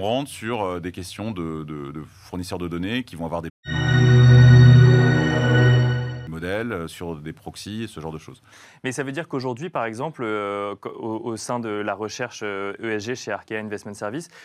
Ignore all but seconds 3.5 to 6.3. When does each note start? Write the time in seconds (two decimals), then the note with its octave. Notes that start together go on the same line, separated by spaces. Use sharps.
3.62 D#2 B2 F#6 A#6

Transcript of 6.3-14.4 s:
modèles euh, sur des proxys, ce genre de choses. Mais ça veut dire qu'aujourd'hui, par exemple, euh, au, au sein de la recherche ESG chez Arkea Investment Service,